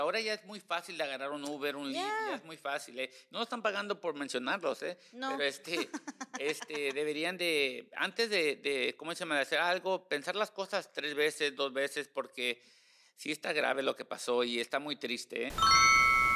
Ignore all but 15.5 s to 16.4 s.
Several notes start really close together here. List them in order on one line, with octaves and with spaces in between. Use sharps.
E6 C#6 G6 C7 C#7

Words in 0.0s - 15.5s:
Ahora ya es muy fácil de agarrar un Uber, un Lyft, ya es muy fácil. ¿eh? No están pagando por mencionarlos, ¿eh? No. Pero este, este, deberían de, antes de, de, ¿cómo se llama?, de hacer algo, pensar las cosas tres veces, dos veces, porque sí está grave lo que pasó y está muy triste.